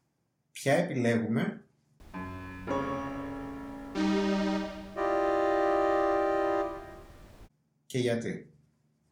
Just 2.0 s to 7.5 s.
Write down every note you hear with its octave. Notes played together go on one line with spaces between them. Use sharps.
F#2
F1 C#3 C#5
G3 D#4
E4 F4 G4 D5 D#5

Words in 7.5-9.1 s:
και γιατί;